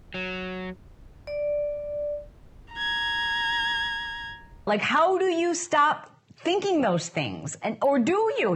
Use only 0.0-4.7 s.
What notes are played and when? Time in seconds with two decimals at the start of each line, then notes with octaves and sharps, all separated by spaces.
0.14 F#3
1.27 D5
2.74 A#5 G#6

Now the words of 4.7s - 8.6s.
Like, how do you stop thinking those things and or do you?